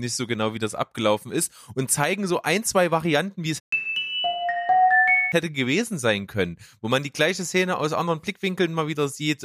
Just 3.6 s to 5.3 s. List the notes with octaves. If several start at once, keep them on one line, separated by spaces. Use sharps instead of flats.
E7
F#7
F5
A#6
F#5
A6
C#7